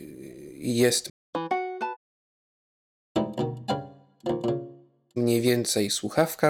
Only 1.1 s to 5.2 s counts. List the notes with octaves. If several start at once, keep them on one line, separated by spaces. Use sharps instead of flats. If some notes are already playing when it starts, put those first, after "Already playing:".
E3
F#4 F#5
B4 A5
G#2 E3 G3 A3 D#4 E4
D2 B2 D#3
G2 C#3 B4 F5 G5 G#5
D#2 F3
A#2 C#3